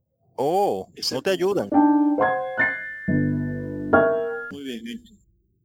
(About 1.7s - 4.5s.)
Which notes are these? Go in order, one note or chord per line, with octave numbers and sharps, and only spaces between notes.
D4 D#4 G5 A5
C5 F#5 C6 G#6
F#6 A6 C7
G1
A#4 E5 G5 C#6 F6 G#6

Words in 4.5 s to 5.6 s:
Muy bien hecho.